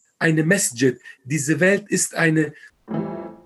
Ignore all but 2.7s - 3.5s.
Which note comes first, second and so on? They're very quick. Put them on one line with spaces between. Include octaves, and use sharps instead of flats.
A2 F2 E3 G3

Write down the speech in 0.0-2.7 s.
eine Masjid. Diese Welt ist eine,